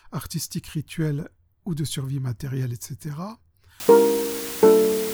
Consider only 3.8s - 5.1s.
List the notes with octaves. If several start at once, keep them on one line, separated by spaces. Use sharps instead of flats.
G#3 C#4 E4 G4 A#4
G3 A#3 D4 F4 A4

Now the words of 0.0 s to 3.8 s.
artistique, rituel ou de survie matérielle, etc.,